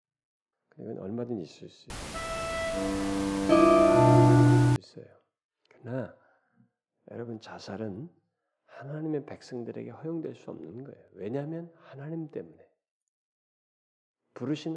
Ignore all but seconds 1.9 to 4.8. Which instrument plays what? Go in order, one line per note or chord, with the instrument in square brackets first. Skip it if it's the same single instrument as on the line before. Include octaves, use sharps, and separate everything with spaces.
[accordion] E5
G2
[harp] E4 D#5 D6 [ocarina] F4
[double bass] B2 D4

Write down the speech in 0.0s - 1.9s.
이건 얼마든지 있을 수